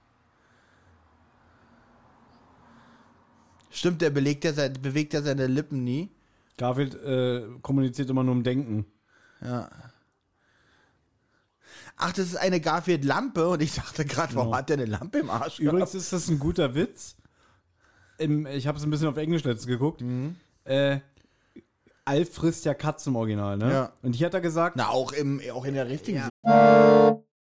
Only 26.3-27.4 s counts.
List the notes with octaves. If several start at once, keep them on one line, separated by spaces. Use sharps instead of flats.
D3 A3 A#3 F5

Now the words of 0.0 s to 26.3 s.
Stimmt, der belegt ja sein, bewegt ja seine Lippen nie. Garfield äh, kommuniziert immer nur im Denken. Ja. Ach, das ist eine Garfield-Lampe und ich dachte gerade, warum Genau. hat der eine Lampe im Arsch? Übrigens ist das ein guter Witz. Im, ich habe es ein bisschen auf Englisch letztens geguckt. Äh, Alf frisst ja Katzen im Original, ne? Ja. Und hier hat er gesagt, Na, auch, im, auch in der richtigen, Ja.